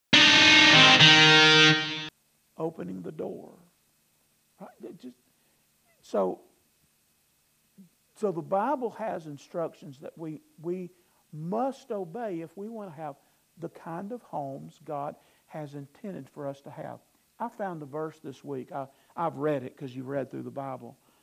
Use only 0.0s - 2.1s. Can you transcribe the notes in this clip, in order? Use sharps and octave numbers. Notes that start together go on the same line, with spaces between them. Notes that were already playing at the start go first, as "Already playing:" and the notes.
D4 D#4
D#3 C4
D#3